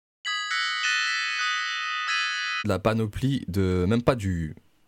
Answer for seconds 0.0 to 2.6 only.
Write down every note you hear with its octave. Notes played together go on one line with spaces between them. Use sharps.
D#6 G#6 B6 F#7
E6 F#6 A#6 B6 C#7
F#6 A6 A#6 D#7 E7 G7
B6
D#6 F#6
D#6 E6 G#6 A6 B6 D#7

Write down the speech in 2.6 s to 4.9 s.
de la panoplie de, même pas du,